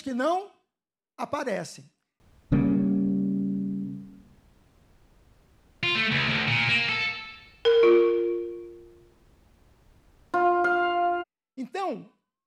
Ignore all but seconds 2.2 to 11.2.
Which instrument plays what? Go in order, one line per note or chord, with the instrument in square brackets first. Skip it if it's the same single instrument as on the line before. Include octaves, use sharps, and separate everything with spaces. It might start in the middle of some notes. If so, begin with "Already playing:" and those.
[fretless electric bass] C#3 G3 A#3 C#4
[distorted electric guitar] F4
A3
C#2
D2
A#2
A#3
A4
[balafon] A#4
F4
[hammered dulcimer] F4
F5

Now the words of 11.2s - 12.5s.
Então,